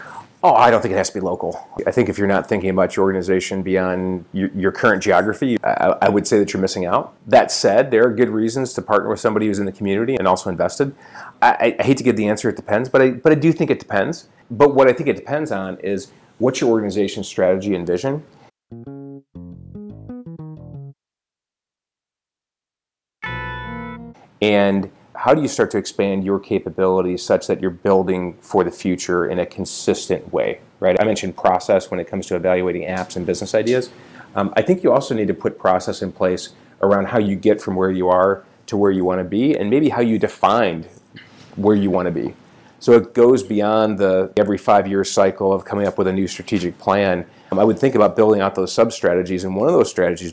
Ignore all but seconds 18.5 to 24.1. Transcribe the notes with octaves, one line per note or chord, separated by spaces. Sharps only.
A#2
C#3
F2
F1
G#3
G#1
B3
E3
D#3
E1
C#3
B1 F3 A4 B4
E3 A#3